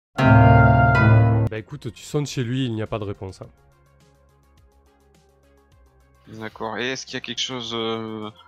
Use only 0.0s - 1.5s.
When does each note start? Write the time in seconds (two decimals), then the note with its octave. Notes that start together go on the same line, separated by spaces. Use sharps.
0.18 D2 A2 C3 D#3 F5
0.95 A2 D#3 B4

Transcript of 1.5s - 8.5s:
Bah écoute, tu sonnes chez lui, il n'y a pas de réponse. hein. D'accord. Et est-ce qu'il y a quelque chose euh,